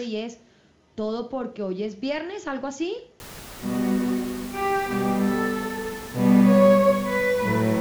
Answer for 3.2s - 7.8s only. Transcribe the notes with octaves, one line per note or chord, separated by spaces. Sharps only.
B2 G3 B3 F#4
G4
B2 G3 B3
A4
B2 G3 B3
C#5
B4
A2 F#3 A3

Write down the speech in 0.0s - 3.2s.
y es todo porque hoy es viernes, algo así.